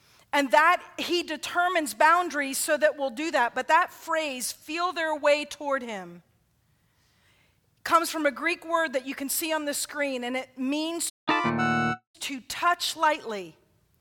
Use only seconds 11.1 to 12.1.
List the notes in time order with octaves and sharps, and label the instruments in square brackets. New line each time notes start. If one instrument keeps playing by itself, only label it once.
[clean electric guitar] D#4 A4 A5 [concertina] F4 B5 D6
[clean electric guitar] D#2 A#2 A3
[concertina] F#5 E6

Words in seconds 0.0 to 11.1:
And that he determines boundaries so that we'll do that. But that phrase, feel their way toward him, comes from a Greek word that you can see on the screen, and it means